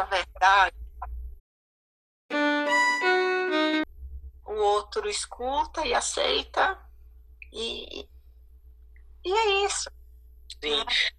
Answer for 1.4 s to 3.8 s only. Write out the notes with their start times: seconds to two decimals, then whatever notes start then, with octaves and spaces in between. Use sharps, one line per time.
2.30 D4
2.68 B5
3.03 F#4
3.50 D#4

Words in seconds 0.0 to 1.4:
verdade,